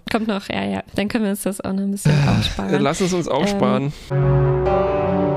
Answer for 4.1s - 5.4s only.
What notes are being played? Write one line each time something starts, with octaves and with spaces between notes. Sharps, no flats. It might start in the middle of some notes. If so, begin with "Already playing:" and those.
Already playing: C#3 F#3
B1
B1
F#2 G3
D3
F#3